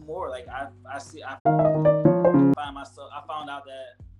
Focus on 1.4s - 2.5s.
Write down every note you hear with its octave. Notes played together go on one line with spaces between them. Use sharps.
D#3 F5
E5
D#5
D#3
D5
F3 C#5
C5
C#3